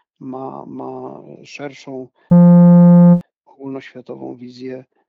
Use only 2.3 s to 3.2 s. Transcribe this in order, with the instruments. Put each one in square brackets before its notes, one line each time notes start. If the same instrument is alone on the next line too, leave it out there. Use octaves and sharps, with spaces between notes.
[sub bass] F3